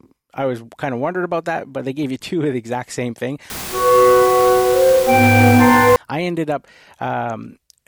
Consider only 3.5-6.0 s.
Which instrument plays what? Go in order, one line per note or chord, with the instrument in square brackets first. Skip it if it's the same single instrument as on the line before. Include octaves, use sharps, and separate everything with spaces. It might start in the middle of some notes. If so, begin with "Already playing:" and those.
[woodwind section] F#4 B4
[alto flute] C5
[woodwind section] G#2 G5 [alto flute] B3
[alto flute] B4 [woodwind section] A5 A#5 C6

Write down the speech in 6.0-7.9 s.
I ended up, um,